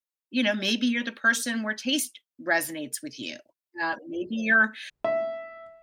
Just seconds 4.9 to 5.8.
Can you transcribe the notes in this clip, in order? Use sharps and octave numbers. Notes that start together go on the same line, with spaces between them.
E5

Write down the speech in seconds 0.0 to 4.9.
you know maybe you're the person where taste resonates with you uh, maybe you're